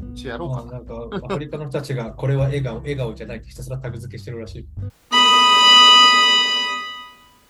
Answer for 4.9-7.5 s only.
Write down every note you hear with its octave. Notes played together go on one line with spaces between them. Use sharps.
B5 D#6